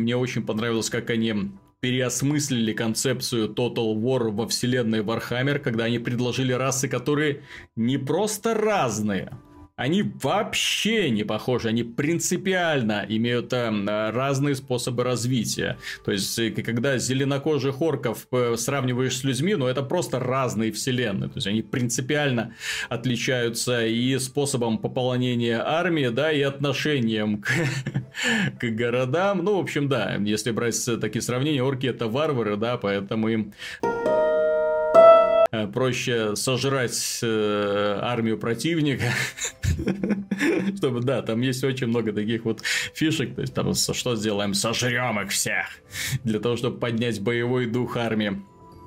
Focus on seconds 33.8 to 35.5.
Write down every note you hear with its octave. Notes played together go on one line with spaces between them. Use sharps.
A#4
D#5
E5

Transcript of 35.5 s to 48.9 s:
проще сожрать армию противника, чтобы, да, там есть очень много таких вот фишек, то есть там что сделаем, сожрем их всех, для того, чтобы поднять боевой дух армии.